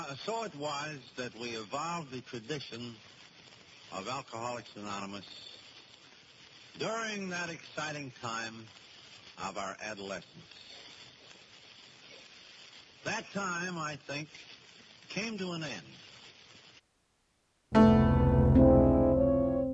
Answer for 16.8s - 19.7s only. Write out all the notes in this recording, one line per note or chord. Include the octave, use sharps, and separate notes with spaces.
F1 C#2 E3 A3 B3
G#3 C4 D4 E4
F3 E4 C#5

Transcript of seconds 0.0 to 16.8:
it, was that we evolved the tradition of Alcoholics Anonymous during that exciting time of our adolescence. That time, I think, came to an end